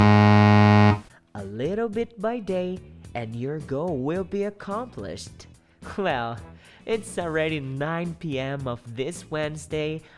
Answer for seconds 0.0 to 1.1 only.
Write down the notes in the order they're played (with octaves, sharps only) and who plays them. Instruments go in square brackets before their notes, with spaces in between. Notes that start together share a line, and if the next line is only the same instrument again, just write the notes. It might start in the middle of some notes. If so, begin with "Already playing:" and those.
Already playing: [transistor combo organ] G#2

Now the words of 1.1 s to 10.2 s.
A little bit by day, and your goal will be accomplished. Well, It's already 9 pm of this Wednesday.